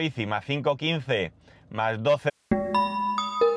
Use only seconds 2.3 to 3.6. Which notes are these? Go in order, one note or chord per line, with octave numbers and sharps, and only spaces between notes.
G#3
B5
D#6
A#4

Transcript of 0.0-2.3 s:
bici más 5, 15 más 12